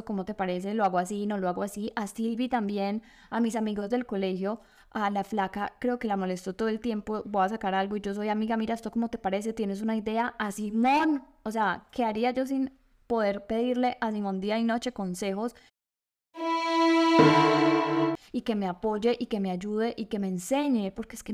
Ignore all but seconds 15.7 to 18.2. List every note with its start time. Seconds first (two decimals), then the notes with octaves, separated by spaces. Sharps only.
16.40 E4
17.18 D3 D#3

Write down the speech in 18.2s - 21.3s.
y que me apoye y que me ayude y que me enseñe, porque es que